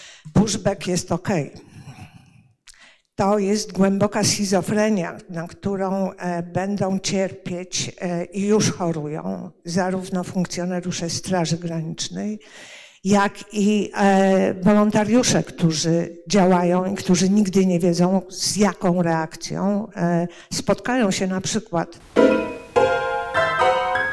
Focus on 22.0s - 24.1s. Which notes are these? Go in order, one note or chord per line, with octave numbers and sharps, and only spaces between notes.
A3 C4 D#4 E4 A#4 B4
D#7
A#4 C5 F5 G#5
E5 C6 E6 G6 A6
C5 F#5 A#5 B5 D#6 G6
G#6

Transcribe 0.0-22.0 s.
pushback jest okej. To jest głęboka schizofrenia, na którą e, będą cierpieć e, i już chorują zarówno funkcjonariusze Straży Granicznej, jak i e, wolontariusze, którzy działają i którzy nigdy nie wiedzą, z jaką reakcją spotkają się na przykład